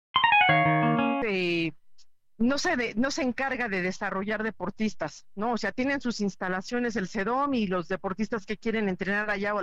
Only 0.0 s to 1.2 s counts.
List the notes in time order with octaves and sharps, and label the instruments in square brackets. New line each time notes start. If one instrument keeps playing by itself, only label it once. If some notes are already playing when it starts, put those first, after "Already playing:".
[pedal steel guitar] C6
A#5
G#5
F#5
D#3 C#5 F5
D#3
A#3
C#4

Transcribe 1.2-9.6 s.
Eh, no se, no se encarga de desarrollar deportistas, ¿no? O sea, tienen sus instalaciones el CEDOM y los deportistas que quieren entrenar allá o